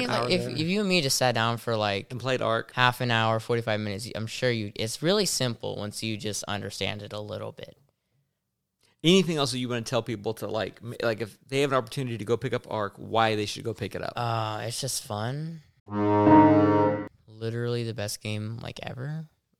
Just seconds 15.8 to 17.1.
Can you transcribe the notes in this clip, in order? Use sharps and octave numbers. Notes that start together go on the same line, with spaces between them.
G#2
D3 D#4